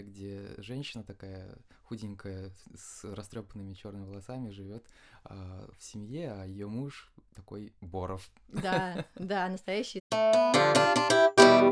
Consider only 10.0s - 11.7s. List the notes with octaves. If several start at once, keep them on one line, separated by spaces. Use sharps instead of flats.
A3
B3
G2 D3 F3 D4 F4
D4 F4
D4 F4
E4 G4
E2 B2 G3 E4 G4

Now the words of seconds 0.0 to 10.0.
где женщина такая худенькая, с растрепанными черными волосами живет а, в семье, а ее муж такой Боров. Да, да, настоящий